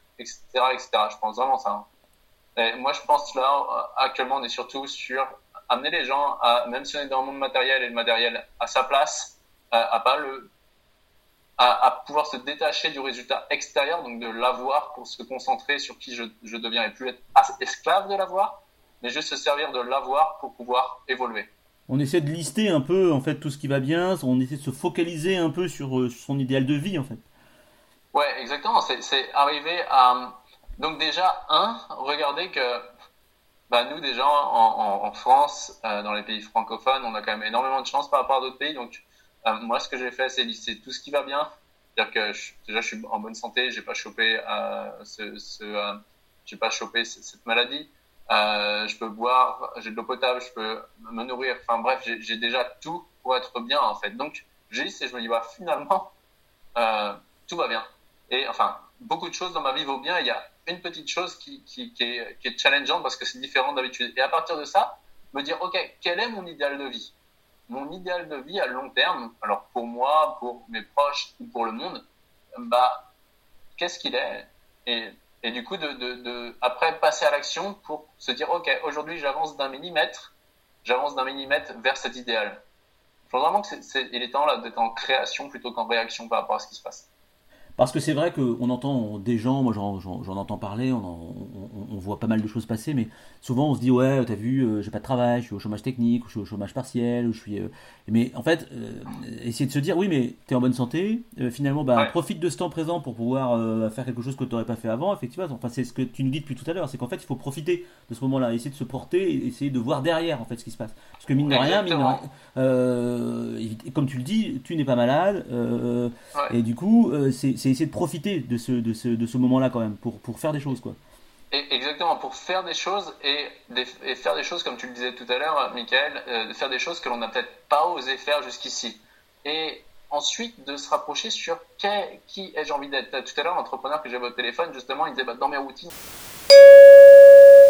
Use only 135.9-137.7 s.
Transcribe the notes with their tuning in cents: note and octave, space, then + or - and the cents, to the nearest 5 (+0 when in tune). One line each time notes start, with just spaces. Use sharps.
C#5 +10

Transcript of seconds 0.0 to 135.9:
etc., etc. Je pense vraiment ça. Hein. Et moi, je pense là, actuellement, on est surtout sur amener les gens à, même si on est dans le monde matériel et le matériel à sa place, à, pas le, à, pouvoir se détacher du résultat extérieur, donc de l'avoir pour se concentrer sur qui je, je deviens et plus être esclave de l'avoir, mais juste se servir de l'avoir pour pouvoir évoluer. On essaie de lister un peu en fait tout ce qui va bien, on essaie de se focaliser un peu sur euh, son idéal de vie en fait. Ouais, exactement. C'est arriver à donc déjà un, regardez que bah, nous déjà en, en, France, euh, dans les pays francophones, on a quand même énormément de chance par rapport à d'autres pays. Donc euh, moi, ce que j'ai fait, c'est lister tout ce qui va bien. C'est-à-dire que déjà, je suis en bonne santé, j'ai pas chopé ce, pas chopé cette maladie. Euh, je peux boire, j'ai de l'eau potable, je peux me nourrir. Enfin bref, j'ai déjà tout pour être bien en fait. Donc j'ai et je me dis bah finalement euh, tout va bien. Et enfin beaucoup de choses dans ma vie vont bien. Il y a une petite chose qui, qui, est, est challengeante parce que c'est différent d'habitude. Et à partir de ça, me dire ok quel est mon idéal de vie? Mon idéal de vie à long terme, alors pour moi, pour mes proches ou pour le monde, bah qu'est-ce qu'il est? Et et du coup de, de, après passer à l'action pour se dire ok aujourd'hui j'avance d'un millimètre j'avance d'un millimètre vers cet idéal. Je pense vraiment que c'est, il est temps là d'être en création plutôt qu'en réaction par rapport à ce qui se passe parce que c'est vrai qu'on entend des gens, moi j'en, entends parler, on, on, voit pas mal de choses passer, mais souvent on se dit ouais, t'as vu, euh, j'ai pas de travail, je suis au chômage technique, ou je suis au chômage partiel, ou je suis. Euh, mais en fait, euh, essayer de se dire oui, mais t'es en bonne santé, finalement, bah, profite de ce temps présent pour pouvoir faire quelque chose que tu n'aurais pas fait avant, effectivement. Enfin, c'est ce que tu nous dis depuis tout à l'heure, c'est qu'en fait, il faut profiter de ce moment-là, essayer de se porter, et essayer de voir derrière en fait ce qui se passe. Parce que mine de rien, mine de rien comme tu le dis, tu n'es pas malade, et du coup, c'est c'est essayer de profiter de ce, de ce, de ce moment-là quand même pour, pour faire des choses quoi. exactement, pour faire des choses et, et, faire des choses comme tu le disais tout à l'heure, Michael, euh, faire des choses que l'on n'a peut-être pas osé faire jusqu'ici. Et ensuite de se rapprocher sur qui, qui ai-je envie d'être. Tout à l'heure, l'entrepreneur que j'avais au téléphone, justement, il disait bah, dans mes routines